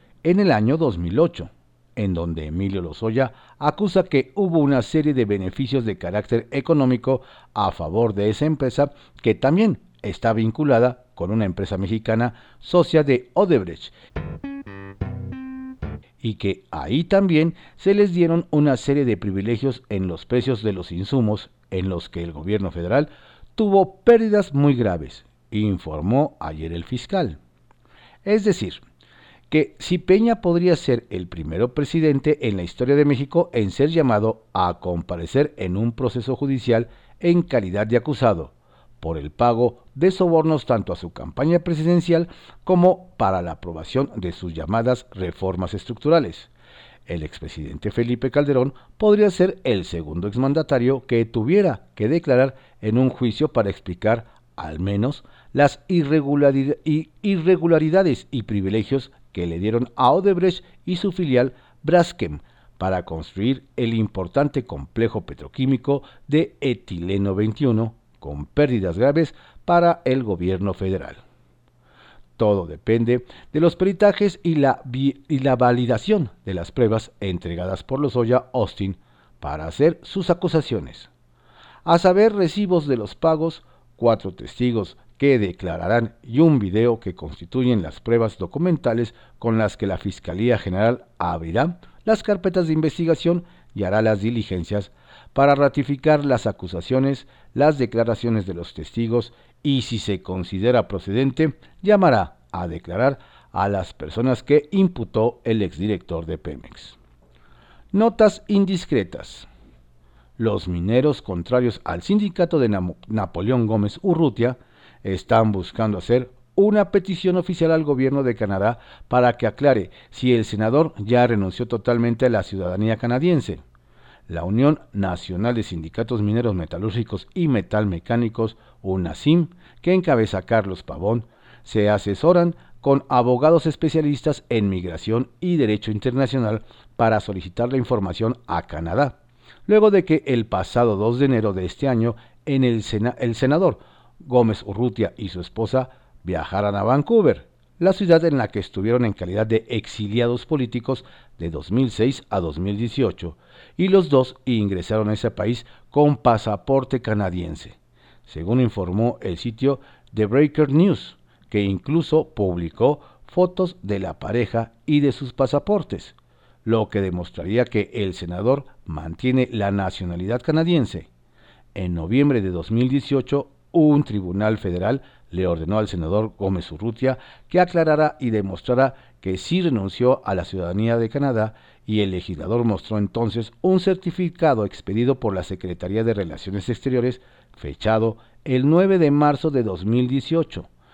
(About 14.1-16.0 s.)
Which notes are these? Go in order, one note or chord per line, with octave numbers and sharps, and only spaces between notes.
G1 E2 D3
C#4
G2
F#2 B2
C4
D2 G#2 D3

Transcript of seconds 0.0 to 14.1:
en el año 2008, en donde Emilio Lozoya acusa que hubo una serie de beneficios de carácter económico a favor de esa empresa que también está vinculada con una empresa mexicana socia de Odebrecht